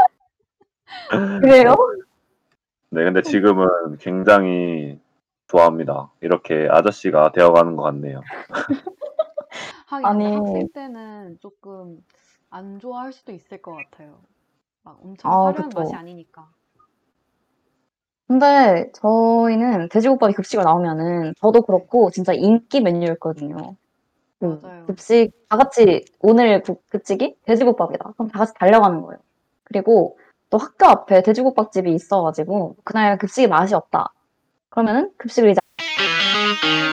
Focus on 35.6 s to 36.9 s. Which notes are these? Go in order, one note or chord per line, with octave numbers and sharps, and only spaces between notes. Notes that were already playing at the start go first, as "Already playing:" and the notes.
E4
D#4
G3 C#4
E3 B3
G3
C#4
G#3
D#4
D#3 C#4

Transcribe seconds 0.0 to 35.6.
그래요? 네, 근데 지금은 굉장히 좋아합니다. 이렇게 아저씨가 되어가는 것 같네요. 하긴 아니. 학생 때는 조금 안 좋아할 수도 있을 것 같아요. 막 엄청 아, 화려한 그쵸. 맛이 아니니까. 근데 저희는 돼지국밥이 급식으로 나오면은 저도 그렇고 진짜 인기 메뉴였거든요. 그 맞아요. 급식 다 같이 오늘 국- 급식이 돼지국밥이다. 그럼 다 같이 달려가는 거예요. 그리고 또 학교 앞에 돼지국밥집이 있어가지고 그날 급식이 맛이 없다. 그러면은 급식을 이제